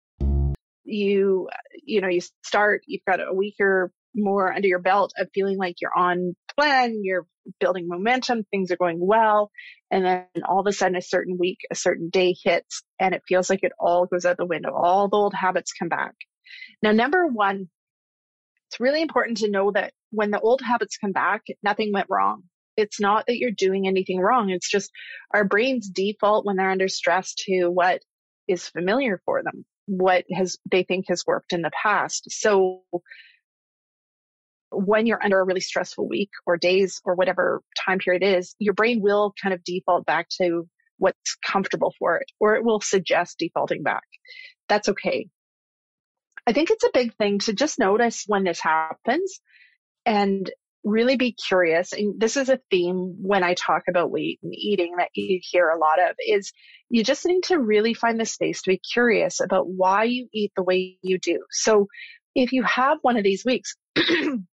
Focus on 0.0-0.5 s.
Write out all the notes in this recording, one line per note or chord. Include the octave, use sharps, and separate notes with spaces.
C#2